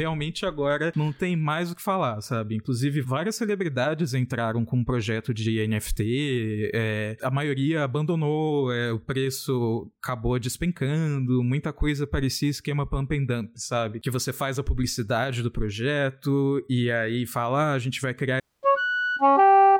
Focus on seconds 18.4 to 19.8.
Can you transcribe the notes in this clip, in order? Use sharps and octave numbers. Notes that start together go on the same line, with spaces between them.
C#5
F#6
C#4
G4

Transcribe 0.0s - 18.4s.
Realmente agora não tem mais o que falar, sabe? Inclusive, várias celebridades entraram com um projeto de NFT, é, a maioria abandonou, é, o preço acabou despencando, muita coisa parecia esquema pump and dump, sabe? Que você faz a publicidade do projeto e aí fala, ah, a gente vai criar